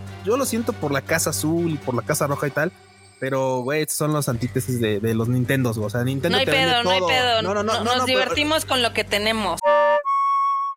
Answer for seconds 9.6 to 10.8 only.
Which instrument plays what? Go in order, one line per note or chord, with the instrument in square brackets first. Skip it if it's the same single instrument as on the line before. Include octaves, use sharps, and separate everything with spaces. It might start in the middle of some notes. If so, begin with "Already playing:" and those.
[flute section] D5 A#5
C#6